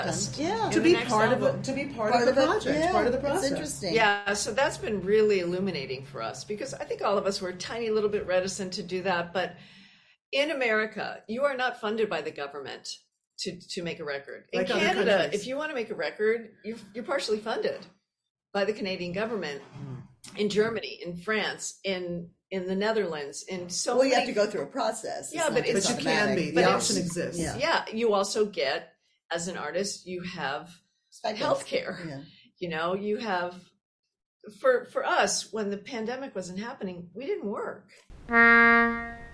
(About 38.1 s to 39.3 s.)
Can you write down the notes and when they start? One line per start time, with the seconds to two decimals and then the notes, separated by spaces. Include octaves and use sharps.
38.31 A#3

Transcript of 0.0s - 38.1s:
interest. Yeah, to be next part of album. it, to be part, part of the project, Yeah, part of the process. It's interesting. Yeah, so that's been really illuminating for us because I think all of us were a tiny little bit reticent to do that, but in America, you are not funded by the government to, to make a record. In Like Canada, if you want to make a record, you're, you're partially funded by the Canadian government. Hmm. In Germany, in France, in in the Netherlands, in so Well, you have to go through a process. Yeah, not but it's- But you can be. The it's- option exists. Yeah. yeah, you also get as an artist, you have health care. Yeah. You know, you have for for us when the pandemic wasn't happening, we didn't work,